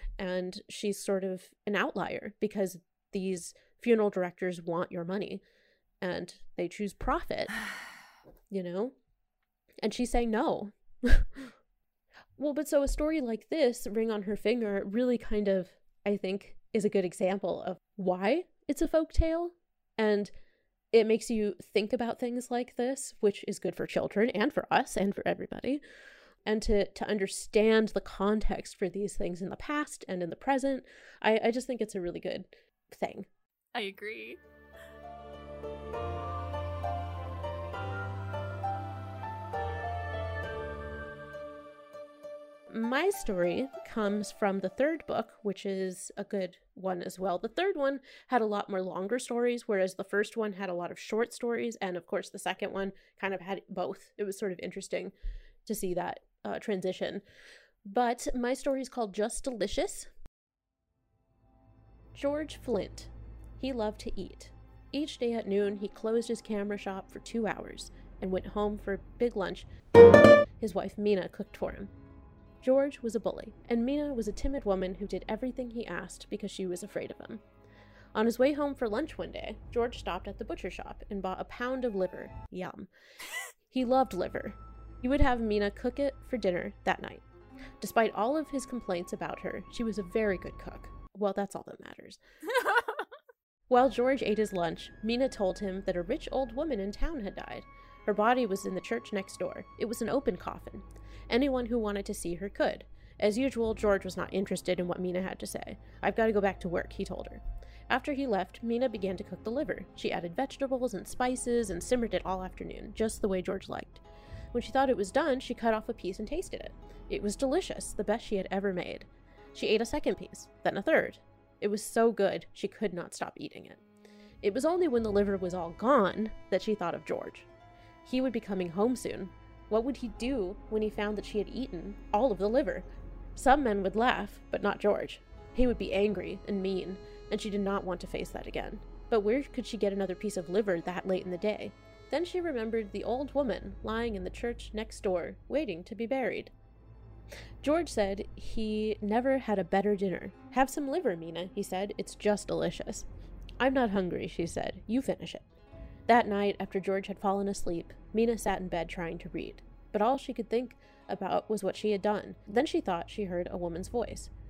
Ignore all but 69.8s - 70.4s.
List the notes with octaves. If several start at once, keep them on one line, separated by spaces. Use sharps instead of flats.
F#2 F3 G#3 A#4
D5
D5